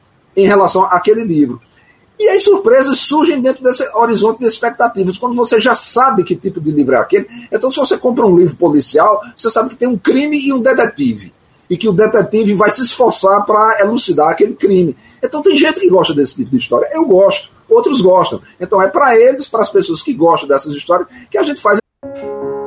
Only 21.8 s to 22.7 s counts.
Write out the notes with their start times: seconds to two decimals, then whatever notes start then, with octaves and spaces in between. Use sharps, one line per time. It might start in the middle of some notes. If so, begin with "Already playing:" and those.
22.03 C#4
22.22 G#3
22.42 C#3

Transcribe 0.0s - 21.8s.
em relação àquele livro. E as surpresas surgem dentro desse horizonte de expectativas. Quando você já sabe que tipo de livro é aquele, então se você compra um livro policial, você sabe que tem um crime e um detetive. E que o detetive vai se esforçar para elucidar aquele crime. Então tem gente que gosta desse tipo de história. Eu gosto, outros gostam. Então é para eles, para as pessoas que gostam dessas histórias, que a gente faz